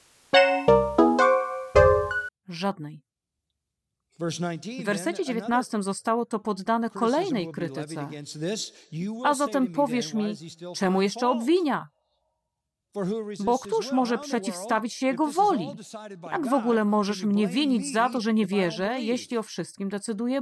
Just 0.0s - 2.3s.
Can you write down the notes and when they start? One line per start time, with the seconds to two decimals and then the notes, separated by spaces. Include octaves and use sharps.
0.33 C#4 C#5 F#5 A#5 C6 E7
0.68 C2 A#4 D5
0.98 B3 E4 G#4
1.19 C5 F#5 C#6 D6
1.75 G1 E2 G#4 C5 D5
2.11 F#6